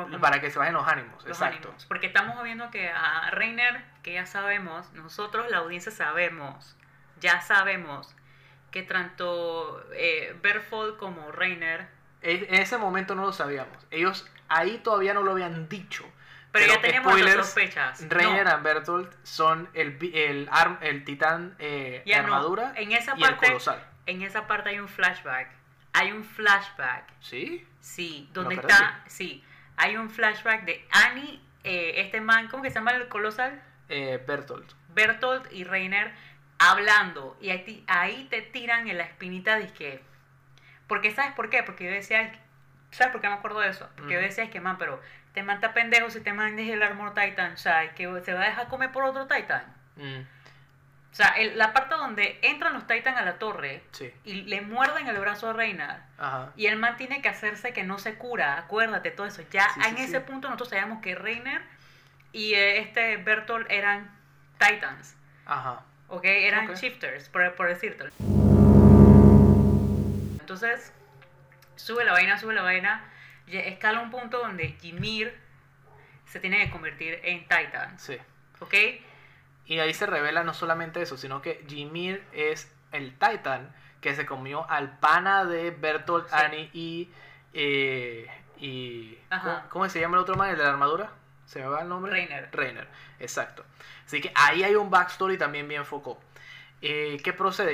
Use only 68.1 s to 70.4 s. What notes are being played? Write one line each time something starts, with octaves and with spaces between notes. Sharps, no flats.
G1 C#2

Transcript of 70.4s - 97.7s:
Entonces, sube la vaina, sube la vaina, escala un punto donde Ymir se tiene que convertir en Titan, Sí. ¿ok? Y ahí se revela no solamente eso, sino que Ymir es el Titan que se comió al pana de Bertolt, Sí. Annie y. eh, y. ¿cómo, cómo se llama el otro man? El de la armadura. ¿Se me va el nombre? Reiner. Reiner, exacto. Así que ahí hay un backstory también bien foco. Eh, ¿Qué procede?